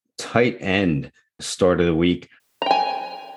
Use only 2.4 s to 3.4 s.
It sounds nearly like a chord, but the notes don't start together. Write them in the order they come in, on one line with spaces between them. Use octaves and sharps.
A#5 G5 G#5